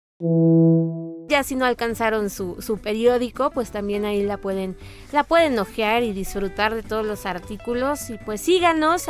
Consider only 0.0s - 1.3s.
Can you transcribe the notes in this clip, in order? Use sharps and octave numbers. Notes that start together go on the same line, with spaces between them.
E3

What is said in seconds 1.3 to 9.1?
ya si no alcanzaron su, su periódico, pues también ahí la pueden, la pueden ojear y disfrutar de todos los artículos. Y pues síganos,